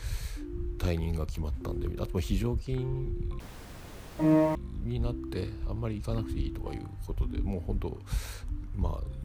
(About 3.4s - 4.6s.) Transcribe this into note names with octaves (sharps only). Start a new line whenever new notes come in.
D#3 D#4